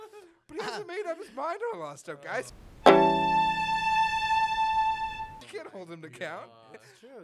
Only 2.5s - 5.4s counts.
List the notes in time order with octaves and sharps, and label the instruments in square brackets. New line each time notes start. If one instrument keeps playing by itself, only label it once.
[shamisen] E3 G3 C#4 [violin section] A5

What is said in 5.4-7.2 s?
You can't hold him to count. It's true.